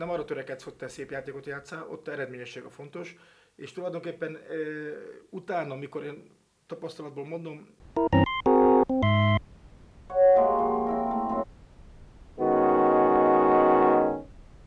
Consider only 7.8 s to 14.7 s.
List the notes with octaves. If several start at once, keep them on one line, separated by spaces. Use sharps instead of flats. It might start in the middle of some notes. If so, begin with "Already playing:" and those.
E4 A#4
G2 E3 C4 C#4 A#5
C6
C4 F#4 G#4 A#4
C4
G#2 E5 C6
C#5 F#5
G#3 A#3 F#4 G4
F3
C4 E4 A#4
A3
F#2 A#3 C4 B5
D#3 G#3 B3 C#4 F#4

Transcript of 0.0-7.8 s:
nem arra törekedsz, hogy te szép játékot játszál, ott a eredményesség a fontos, és tulajdonképpen e, utána, amikor én tapasztalatból mondom,